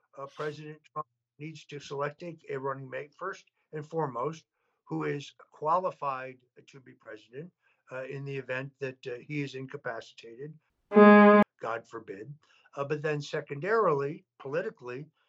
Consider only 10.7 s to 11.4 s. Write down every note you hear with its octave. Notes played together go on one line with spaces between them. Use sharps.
G#3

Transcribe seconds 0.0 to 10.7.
President Trump needs to select a, a, running mate first and foremost who is qualified to be president uh, in the event that uh, he is incapacitated,